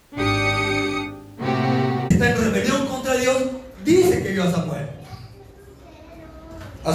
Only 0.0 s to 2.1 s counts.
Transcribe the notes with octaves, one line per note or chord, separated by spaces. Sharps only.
G#1 D4 G4 D#6 C#7
A2 C3 A#3 F#4 G4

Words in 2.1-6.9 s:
está en rebelión contra Dios, dice que vio a Samuel. A